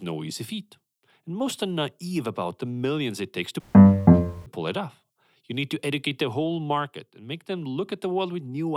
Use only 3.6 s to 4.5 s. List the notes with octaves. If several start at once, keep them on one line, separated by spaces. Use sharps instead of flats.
G2
F2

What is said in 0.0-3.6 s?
no easy feat, and most are naive about the millions it takes to